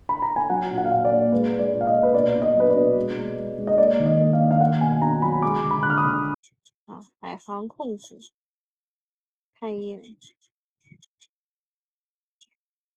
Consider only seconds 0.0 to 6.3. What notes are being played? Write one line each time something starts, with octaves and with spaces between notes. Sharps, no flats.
B5
A#5
G#5
F#3 F#5
A#2
F#5
F5
A#2 F#5
D5
A#3
G#3 B4
G#3
D5
A#2
F5
D#5
A#2
B4
B2 D5
B2
D#5
F#3 B4
D5
B2
G#3
G#3
G#3
G#3
D#5
A#3 D5
D#3
D#5
A#3
F5
D#3
F5
A#3 F#5
B2 G#5
B2 A#5
F#3 B5
G#3 D6
D3
B5
D3 F#6
F6
D#6
D3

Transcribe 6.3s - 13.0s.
啊，海航控股，看一眼。